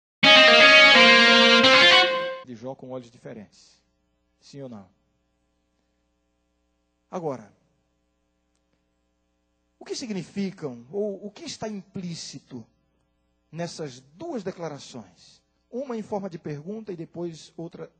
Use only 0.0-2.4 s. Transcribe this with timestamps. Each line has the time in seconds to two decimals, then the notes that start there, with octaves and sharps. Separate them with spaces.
0.24 C#4 D#5
0.36 C4
0.48 A#3
0.60 C#4
0.95 A#3 C5
1.29 C5
1.64 C4
1.73 C#4
1.81 F4
1.90 F#4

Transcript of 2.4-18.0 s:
de Jó com olhos diferentes. Sim ou não? Agora, o que significam, ou o que está implícito nessas duas declarações? Uma em forma de pergunta e depois outra